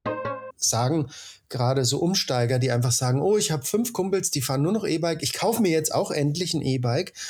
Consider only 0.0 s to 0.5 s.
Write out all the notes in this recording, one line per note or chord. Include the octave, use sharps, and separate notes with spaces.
D#4 C5
C#4